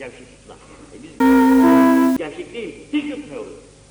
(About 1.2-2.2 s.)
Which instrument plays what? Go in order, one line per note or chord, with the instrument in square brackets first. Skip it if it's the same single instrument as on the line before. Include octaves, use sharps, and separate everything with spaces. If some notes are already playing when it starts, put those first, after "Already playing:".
Already playing: [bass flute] C4 [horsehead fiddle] A#4
[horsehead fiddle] E4